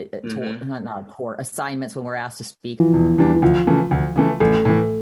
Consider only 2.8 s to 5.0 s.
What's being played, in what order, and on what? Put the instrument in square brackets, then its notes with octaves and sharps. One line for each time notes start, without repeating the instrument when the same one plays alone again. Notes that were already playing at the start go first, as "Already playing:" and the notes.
Already playing: [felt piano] E3 F3
[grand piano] E1
E2 E3 G3 D4
[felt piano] E3
[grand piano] D2 [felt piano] F3
[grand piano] C#3 E3 A3
D2
C#3 E3 A3
[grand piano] A1 [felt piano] A3
[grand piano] A2 E3